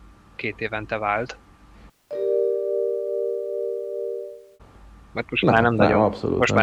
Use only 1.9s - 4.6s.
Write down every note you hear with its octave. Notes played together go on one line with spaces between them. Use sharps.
G4 A#4 D5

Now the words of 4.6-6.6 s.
Mert most nem, már nem, nem nagyon, abszolút most nem.